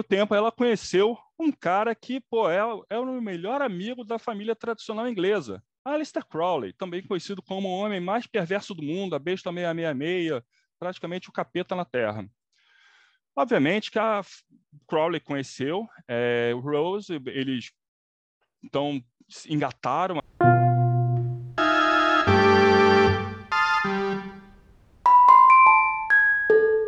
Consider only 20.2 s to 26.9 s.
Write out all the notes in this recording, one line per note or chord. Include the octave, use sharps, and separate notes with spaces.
B2 F4
D#4 F4 E5 G#5
G2 A3 G4 D6
A5 C6 D#6 F6
G3
B5
C6
D7
A5
G#6
A4